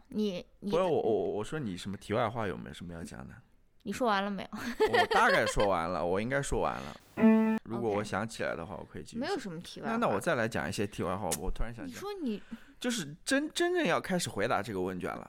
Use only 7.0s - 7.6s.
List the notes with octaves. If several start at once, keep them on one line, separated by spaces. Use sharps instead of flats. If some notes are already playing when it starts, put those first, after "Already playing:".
A3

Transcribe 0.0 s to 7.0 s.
你你不是我我我说你什么题外话有没有什么要讲的？你说完了没有？我大概说完了，我应该说完了。